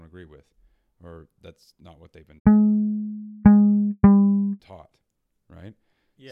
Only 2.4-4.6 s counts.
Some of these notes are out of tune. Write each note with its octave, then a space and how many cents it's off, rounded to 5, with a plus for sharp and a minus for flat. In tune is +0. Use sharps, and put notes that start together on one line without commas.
G#3 +30
G#3 -10
G3 +35